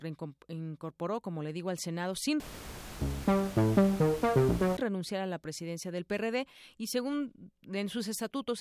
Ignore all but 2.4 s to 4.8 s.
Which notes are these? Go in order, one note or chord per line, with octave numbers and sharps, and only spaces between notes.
C#2
G3
A2
G3
D#3
A#3
C3
A#1
F#3